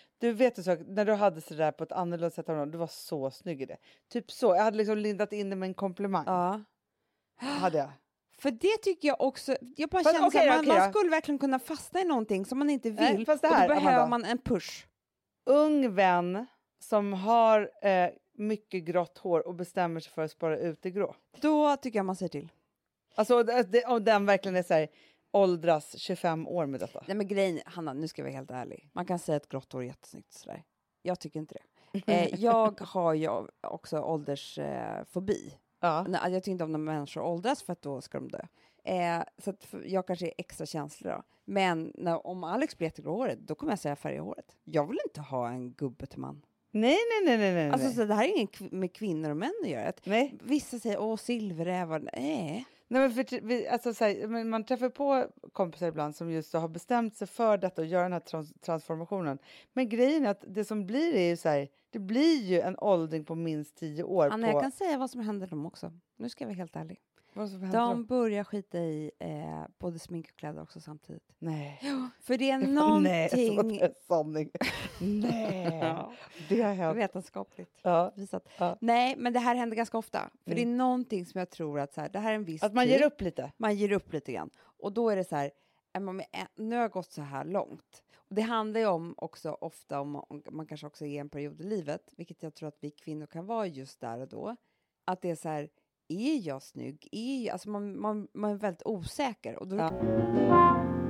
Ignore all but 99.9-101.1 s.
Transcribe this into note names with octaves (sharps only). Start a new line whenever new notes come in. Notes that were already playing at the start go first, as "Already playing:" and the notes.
Already playing: B1
A2 F#3
A#2
G3 B3 D4
F2 F4
C3 F3 A#3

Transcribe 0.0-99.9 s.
Du vet du så, när du hade så där på ett annorlunda sätt. Du var så snygg i det. Typ så. Jag hade liksom lindat in det med en komplimang. Ja. Hade jag. För det tycker jag också, jag bara Fast känner här, då, man, okej man skulle verkligen kunna fastna i någonting som man inte vill Nej, fast det och här, då behöver Amanda. man en push. Ung vän som har eh, mycket grått hår och bestämmer sig för att spara ut det grå. Då tycker jag man säger till. Alltså det, om den verkligen är så här, åldras 25 år med detta. Nej men grejen, Hanna, nu ska jag vara helt ärlig. Man kan säga att grått hår är jättesnyggt sådär. Jag tycker inte det. Eh, jag har ju också åldersfobi. Eh. Ja. Nej, Jag tycker inte om när människor åldras för att då ska de dö. Eh, så jag kanske är extra känslig då. Men när, om Alex blir jättegråhårig, då kommer jag säga färga håret. Jag vill inte ha en gubbe till man. Nej, nej, nej, nej, nej. Alltså så det här är inget med kvinnor och män att göra. Att nej. Vissa säger åh silverrävar. Nej. Nej, men för, vi, alltså, så här, man träffar på kompisar ibland som just har bestämt sig för detta och gör den här trans transformationen. Men grejen är att det som blir är ju så här, det blir ju en åldring på minst tio år. Anna, på, jag kan säga vad som händer dem också. Nu ska jag vara helt ärlig. De börjar skita i eh, både smink och kläder också samtidigt. Nej. För det är Nej, någonting så det är sanning. Nej, Ja. det har hänt. vetenskapligt Ja. visat. Ja. Nej, men det här händer ganska ofta. För det är någonting som jag tror att så här, det här är en viss Att man tid. ger upp lite. Man ger upp lite grann. Och då är det så här, nu har jag gått så här långt. Och det handlar ju om också ofta om om man kanske också är i en period i livet, vilket jag tror att vi kvinnor kan vara just där och då. Att det är så här, är jag snygg? Är jag, alltså man, man, man är väldigt osäker och då är det Ja.